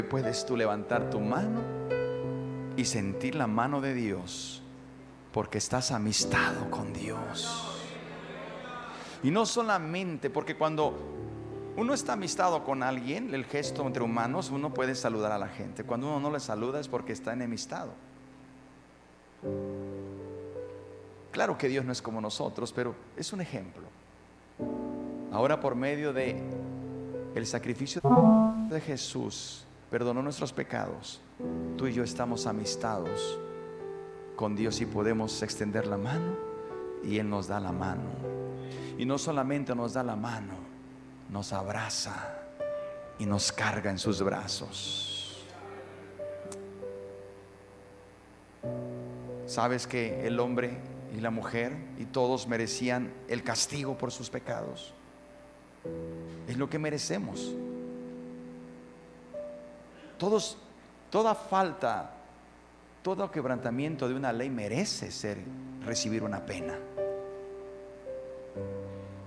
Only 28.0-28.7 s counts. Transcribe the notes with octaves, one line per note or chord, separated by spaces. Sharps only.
C#3
B3
E3
A3